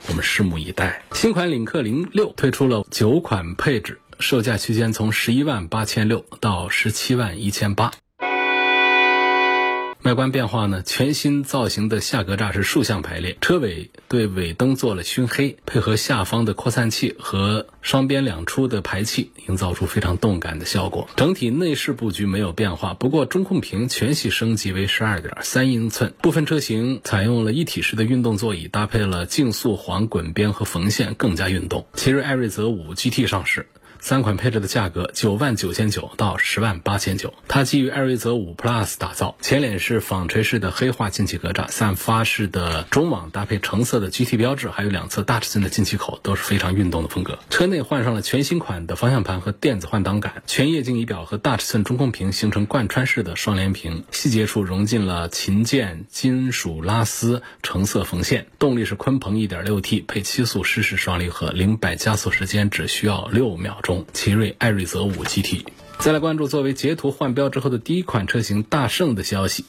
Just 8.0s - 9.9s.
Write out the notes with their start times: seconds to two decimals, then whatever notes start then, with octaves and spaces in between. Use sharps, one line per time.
8.21 C#3 D#4 F#4 B4